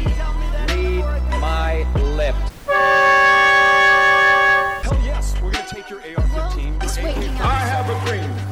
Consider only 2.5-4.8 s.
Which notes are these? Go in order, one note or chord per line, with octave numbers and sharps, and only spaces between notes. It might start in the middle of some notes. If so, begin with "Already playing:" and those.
G4 C#5 D5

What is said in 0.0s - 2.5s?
Read my lips.